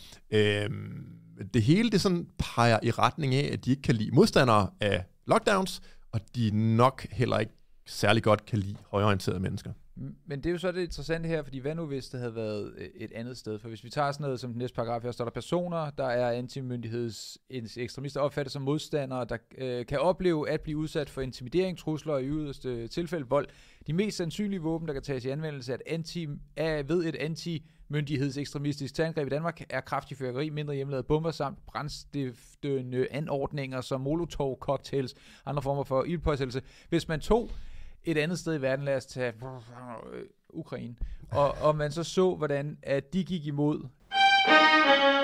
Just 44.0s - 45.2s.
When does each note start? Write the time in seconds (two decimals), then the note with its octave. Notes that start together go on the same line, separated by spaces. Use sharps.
44.14 G5
44.48 D#4
44.86 C#4